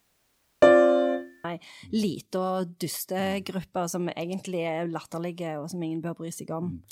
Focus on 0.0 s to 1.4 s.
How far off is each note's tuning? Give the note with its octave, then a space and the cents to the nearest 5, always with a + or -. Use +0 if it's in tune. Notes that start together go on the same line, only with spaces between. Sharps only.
C4 +25 F4 +0 D5 +0